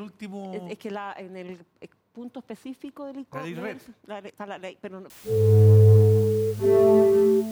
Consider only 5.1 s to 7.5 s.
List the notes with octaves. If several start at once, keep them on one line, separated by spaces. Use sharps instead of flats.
G#2 A4
A3 G4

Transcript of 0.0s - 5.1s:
último... Es, es que la, en el eh, punto específico del La ley e-commerce, la ley- está la ley, pero,